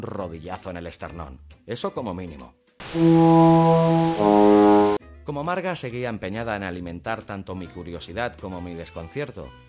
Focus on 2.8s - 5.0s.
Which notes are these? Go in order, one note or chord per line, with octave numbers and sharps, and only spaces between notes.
E3
G#2